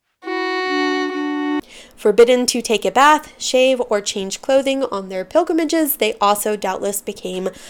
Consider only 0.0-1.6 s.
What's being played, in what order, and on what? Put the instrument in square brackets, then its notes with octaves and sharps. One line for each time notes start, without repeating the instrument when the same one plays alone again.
[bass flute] E4 [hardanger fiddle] F#4
[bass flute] E4
D4
[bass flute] D4 [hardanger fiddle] F#4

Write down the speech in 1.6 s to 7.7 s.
Forbidden to take a bath, shave, or change clothing on their pilgrimages, they also doubtless became